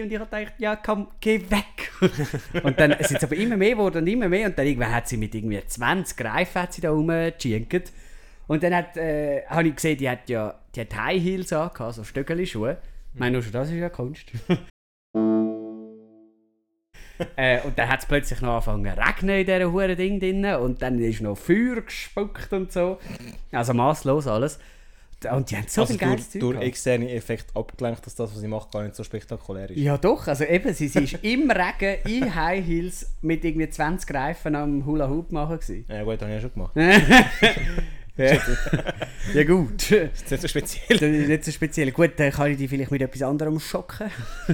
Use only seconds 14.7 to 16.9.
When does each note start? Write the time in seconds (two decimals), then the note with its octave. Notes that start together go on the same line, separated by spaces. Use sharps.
15.15 A2